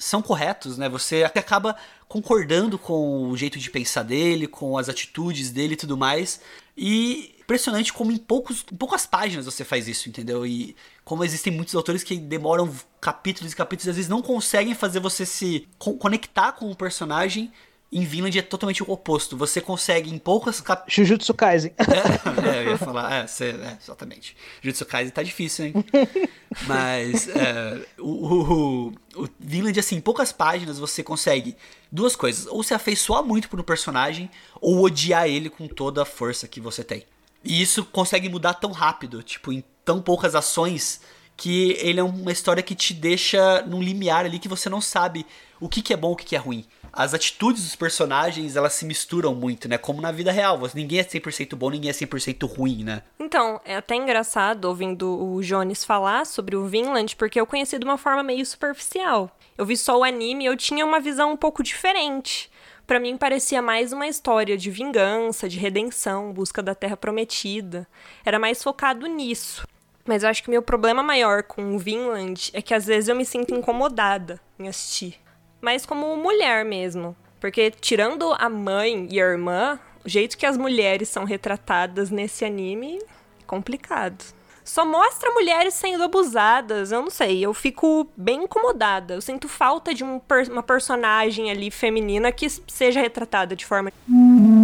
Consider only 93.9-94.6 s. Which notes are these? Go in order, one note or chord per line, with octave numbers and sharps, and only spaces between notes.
B3
G#3
A3